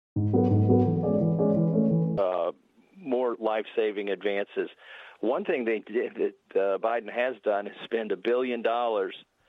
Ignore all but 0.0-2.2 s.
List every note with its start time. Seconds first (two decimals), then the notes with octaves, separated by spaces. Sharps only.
0.16 G#2
0.33 F#3 B3 F#4 A4
0.51 G#2
0.68 F#3 B3 F#4 A4
0.86 E3
1.03 G#3 C#4 G#4 D5
1.21 E3
1.39 G#3 C#4 G#4 D5
1.56 E3
1.73 A3 C#4
1.91 E3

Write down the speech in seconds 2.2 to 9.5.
uh, more life-saving advances. One thing they did that uh, Biden has done is spend a billion dollars